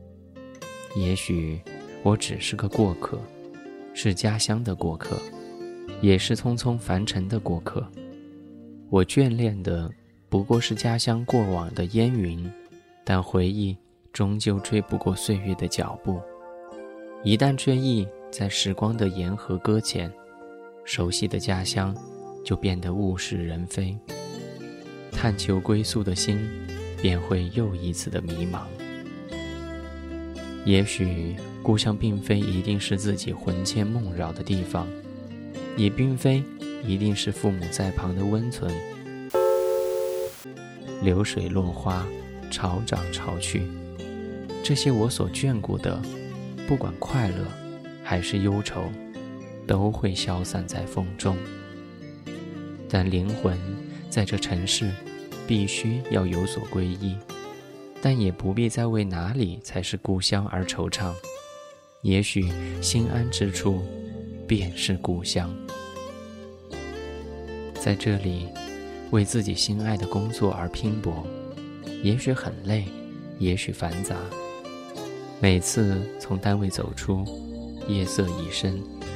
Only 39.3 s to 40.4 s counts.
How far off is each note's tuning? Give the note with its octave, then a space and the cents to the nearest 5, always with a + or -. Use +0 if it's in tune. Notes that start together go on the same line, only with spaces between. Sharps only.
F#4 +0 A4 +0 C5 +35